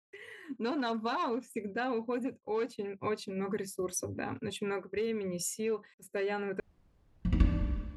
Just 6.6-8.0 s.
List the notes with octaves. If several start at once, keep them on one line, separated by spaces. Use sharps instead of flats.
F3
D#4
D4